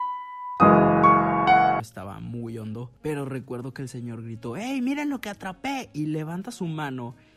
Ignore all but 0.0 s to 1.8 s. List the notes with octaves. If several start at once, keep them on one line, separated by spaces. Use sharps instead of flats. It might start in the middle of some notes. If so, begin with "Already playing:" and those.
Already playing: B5
F#1 F#2 E3 G#3 D#6
C#6
F#5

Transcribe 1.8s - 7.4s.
estaba muy hondo. Pero recuerdo que el señor gritó, ¡Hey, miren lo que atrapé! Y levanta su mano